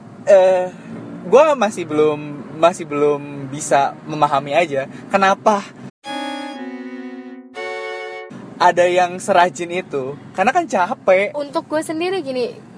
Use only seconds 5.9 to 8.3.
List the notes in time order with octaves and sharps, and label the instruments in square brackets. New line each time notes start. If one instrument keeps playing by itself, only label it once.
[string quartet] C4 D4 D#4 C#5 G#5
B3 C4 F#4
F#4 A4 C#5 F#5